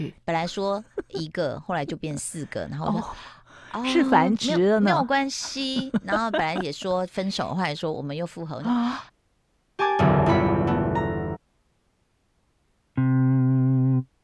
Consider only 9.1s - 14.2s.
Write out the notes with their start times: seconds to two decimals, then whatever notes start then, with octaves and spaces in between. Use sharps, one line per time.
9.79 G4 G#5 A5 D6 G#6
9.99 F#1 B1 E2 D3 E3
10.26 G1 E2 G3 B5 C#7
10.67 A3 B3
10.95 A#5
12.97 C3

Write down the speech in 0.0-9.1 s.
本来说一个，后来就变四个，然后哦，哦是繁殖了呢，没有关系。然后本来也说分手，后来说我们又复合。哦